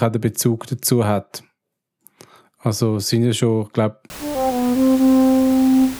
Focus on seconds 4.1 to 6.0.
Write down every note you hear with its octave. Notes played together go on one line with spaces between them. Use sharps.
D4
C4
B3
C4
C4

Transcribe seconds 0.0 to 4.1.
auch den Bezug dazu hat. Also sind ja schon, ich glaube,